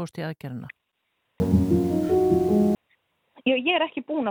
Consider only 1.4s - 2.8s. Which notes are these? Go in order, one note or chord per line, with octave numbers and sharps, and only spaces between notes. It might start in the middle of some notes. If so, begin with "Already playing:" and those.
Already playing: F#2 A#3
F#2
F3
D#4
F#4
F3
G#3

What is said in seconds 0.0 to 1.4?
fórst í aðgerðina?